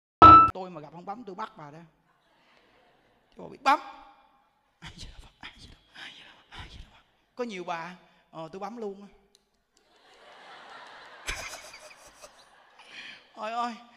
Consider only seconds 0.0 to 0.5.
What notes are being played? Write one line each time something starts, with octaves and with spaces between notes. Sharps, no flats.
E6